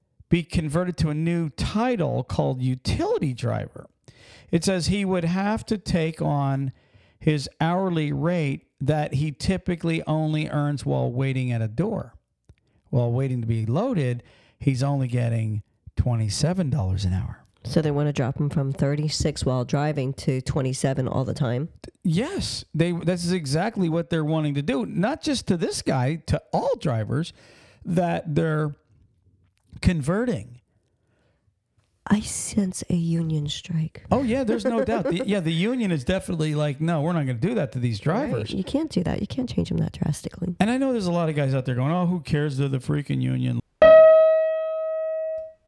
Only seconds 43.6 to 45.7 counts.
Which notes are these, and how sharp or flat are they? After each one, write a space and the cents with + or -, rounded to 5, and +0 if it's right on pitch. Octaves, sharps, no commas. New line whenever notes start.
D#5 +40